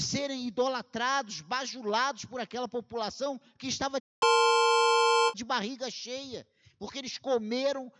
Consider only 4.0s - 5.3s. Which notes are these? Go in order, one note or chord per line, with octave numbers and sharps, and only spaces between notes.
A#4 A5 C6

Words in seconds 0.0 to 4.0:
serem idolatrados, bajulados por aquela população que estava